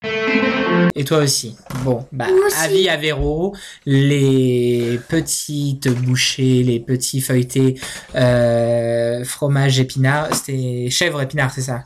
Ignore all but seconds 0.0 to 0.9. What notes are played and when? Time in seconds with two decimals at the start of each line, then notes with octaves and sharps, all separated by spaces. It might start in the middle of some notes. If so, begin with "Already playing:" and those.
0.04 A3
0.27 C4
0.35 A3
0.42 C4
0.51 A3
0.66 F3